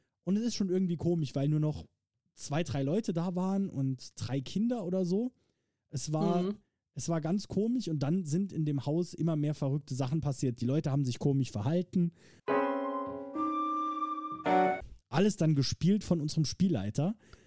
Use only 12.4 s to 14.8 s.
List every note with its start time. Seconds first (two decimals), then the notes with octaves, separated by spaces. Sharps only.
12.48 C4 C#4 G#4 B4 E5 C6
13.35 D#4 D6
14.46 F#3 D4 A#4 E5 F#5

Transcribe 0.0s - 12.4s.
und es ist schon irgendwie komisch, weil nur noch zwei, drei Leute da waren und drei Kinder oder so. Es war, Mhm. es war ganz komisch und dann sind in dem Haus immer mehr verrückte Sachen passiert. Die Leute haben sich komisch verhalten.